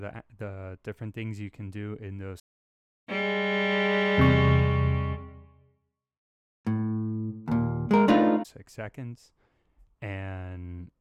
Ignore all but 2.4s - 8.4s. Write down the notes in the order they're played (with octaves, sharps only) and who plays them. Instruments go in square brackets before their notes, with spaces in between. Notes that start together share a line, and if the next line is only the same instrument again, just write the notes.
[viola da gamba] G3 G#3
[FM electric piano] E2 C3 C#6
[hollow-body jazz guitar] A2
D#2 A#2
G#3 A#4
A3 D4 D#4 F4 B4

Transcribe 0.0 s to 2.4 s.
the the different things you can do in those